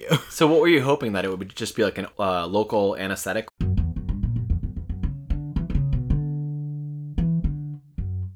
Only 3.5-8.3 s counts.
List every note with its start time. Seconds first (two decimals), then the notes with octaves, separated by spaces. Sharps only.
3.61 F#2
3.77 E2
3.96 F#2
4.09 G2
4.23 A#2
4.36 F#2
4.50 E2
4.63 F#2
4.76 E2
4.89 F#2
5.03 C#3
5.30 D3
5.56 E3
5.70 D3
5.75 C#3
5.93 B2
6.10 D3
7.18 E3
7.44 D3
7.98 F#2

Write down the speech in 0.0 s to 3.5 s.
you. So what were you hoping that it would just be like a uh, local anesthetic